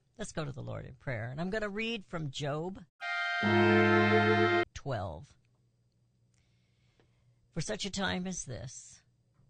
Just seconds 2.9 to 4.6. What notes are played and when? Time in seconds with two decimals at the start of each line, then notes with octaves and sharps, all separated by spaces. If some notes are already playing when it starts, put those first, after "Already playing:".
3.01 D#5 F5 G5
3.43 G#2 F4 A4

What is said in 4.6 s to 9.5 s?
12. For such a time as this,